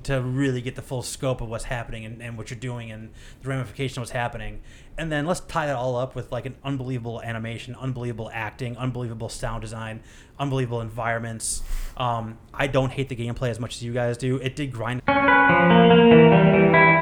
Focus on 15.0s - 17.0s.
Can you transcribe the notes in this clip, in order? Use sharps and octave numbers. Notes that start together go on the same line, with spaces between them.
C#4
B4
F3
A#3
A#3
E3
G3
E3
E4